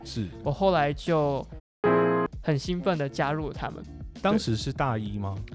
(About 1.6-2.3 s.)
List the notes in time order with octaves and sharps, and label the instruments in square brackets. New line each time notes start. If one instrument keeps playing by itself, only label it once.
[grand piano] A#2 F3 C4 E4 [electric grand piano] G#4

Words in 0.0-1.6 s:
是。我后来就